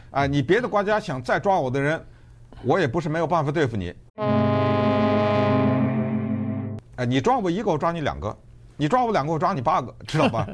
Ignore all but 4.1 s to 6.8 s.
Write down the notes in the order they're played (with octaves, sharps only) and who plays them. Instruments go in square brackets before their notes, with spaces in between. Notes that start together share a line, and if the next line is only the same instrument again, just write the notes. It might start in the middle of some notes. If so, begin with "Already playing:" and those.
[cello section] G#2 C3 A3 [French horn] G#3